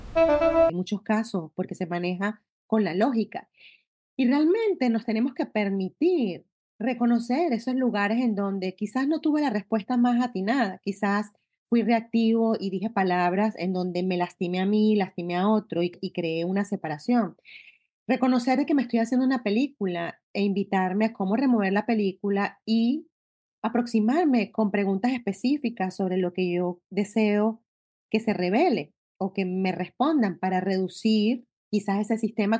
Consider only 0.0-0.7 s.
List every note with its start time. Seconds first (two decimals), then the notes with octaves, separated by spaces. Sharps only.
0.17 E4
0.29 D4
0.41 E4
0.54 E4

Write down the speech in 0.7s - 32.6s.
en muchos casos, porque se maneja con la lógica. Y realmente nos tenemos que permitir reconocer esos lugares en donde quizás no tuve la respuesta más atinada, quizás fui reactivo y dije palabras en donde me lastimé a mí, lastimé a otro y, creé una separación. Reconocer que me estoy haciendo una película e invitarme a cómo remover la película y aproximarme con preguntas específicas sobre lo que yo deseo que se revele o que me respondan para reducir quizás ese sistema